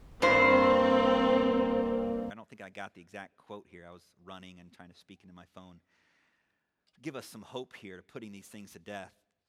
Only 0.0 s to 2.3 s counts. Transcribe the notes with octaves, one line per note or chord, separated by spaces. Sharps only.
G2 A#3 C4 C5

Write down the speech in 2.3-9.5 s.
I don't think I got the exact quote here. I was running and trying to speak into my phone. give us some hope here to putting these things to death.